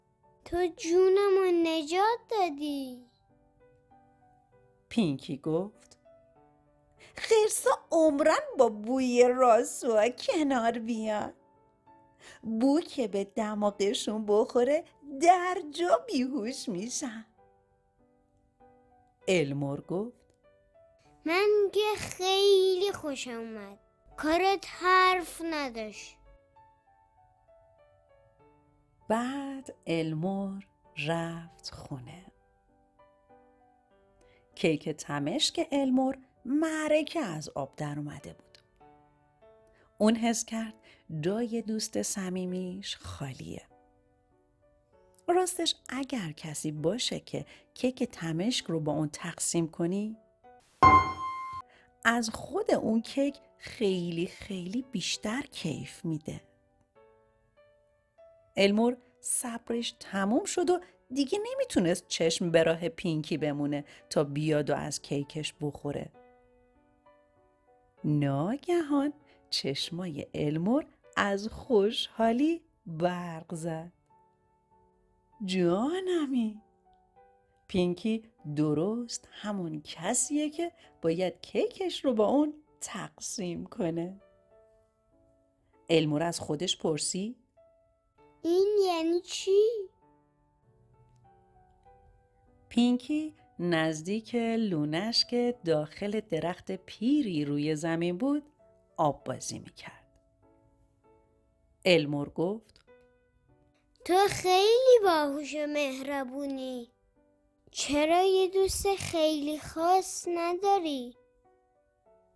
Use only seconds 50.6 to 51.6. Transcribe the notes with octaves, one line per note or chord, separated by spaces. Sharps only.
C6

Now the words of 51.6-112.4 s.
از خود اون کیک خیلی خیلی بیشتر کیف میده. المور صبرش تموم شد و دیگه نمی‌تونست چشم به راه پینکی بمونه تا بیاد و از کیکش بخوره. ناگهان چشمای المور از خوشحالی برق زد. جانمی پینکی درست همون کسیه که باید کیکش رو با اون تقسیم کنه. المور از خودش پرسی این یعنی چی؟ پینکی نزدیک لونش که داخل درخت پیری روی زمین بود آب بازی می‌کرد المور گفت تو خیلی باهوش و مهربونی چرا یه دوست خیلی خاص نداری؟